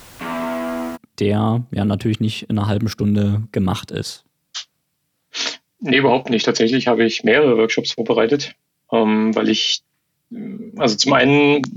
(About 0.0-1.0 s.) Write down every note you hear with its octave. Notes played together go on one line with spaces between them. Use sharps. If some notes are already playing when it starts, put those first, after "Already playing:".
E2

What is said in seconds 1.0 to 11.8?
der ja natürlich nicht in einer halben Stunde gemacht ist. Nee, überhaupt nicht. Tatsächlich habe ich mehrere Workshops vorbereitet, ähm, weil ich, also zum einen